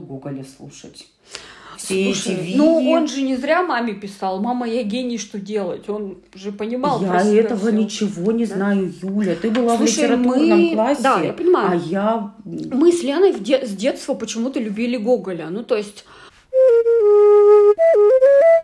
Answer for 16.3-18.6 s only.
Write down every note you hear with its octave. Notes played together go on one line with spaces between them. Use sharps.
C5
A#4
A#4
G#4
E5
G#4
C5
C5
C#5
E5